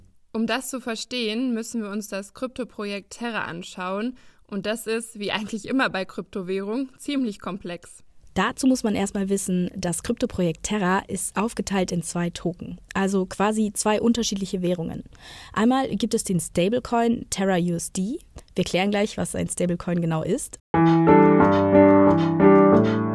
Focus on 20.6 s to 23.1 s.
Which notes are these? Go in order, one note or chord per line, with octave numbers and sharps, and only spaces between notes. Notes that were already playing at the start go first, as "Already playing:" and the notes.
E3
G3 D4 A4
G2
G3 D4
E3
G3 D4 G4
A2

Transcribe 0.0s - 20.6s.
Um das zu verstehen, müssen wir uns das Kryptoprojekt Terra anschauen. Und das ist, wie eigentlich immer bei Kryptowährung, ziemlich komplex. Dazu muss man erstmal wissen, das Kryptoprojekt Terra ist aufgeteilt in zwei Token, also quasi zwei unterschiedliche Währungen. Einmal gibt es den Stablecoin Terra USD. Wir klären gleich, was ein Stablecoin genau ist.